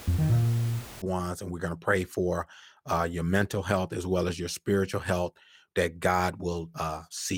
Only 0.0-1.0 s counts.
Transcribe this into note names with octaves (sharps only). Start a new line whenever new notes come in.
F2
D#3
A#2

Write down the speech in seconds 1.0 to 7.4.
ones, and we're going to pray for your mental health as well as your spiritual health. That God will see